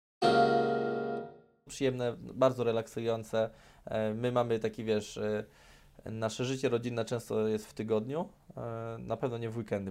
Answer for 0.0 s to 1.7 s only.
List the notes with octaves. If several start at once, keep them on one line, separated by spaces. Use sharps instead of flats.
C#2 A#2 C#3 A#3 F#4 G4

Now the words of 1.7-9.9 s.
przyjemne, bardzo relaksujące. E, my mamy taki, wiesz, e, nasze życie rodzinne często jest w tygodniu, e, na pewno nie w weekendy.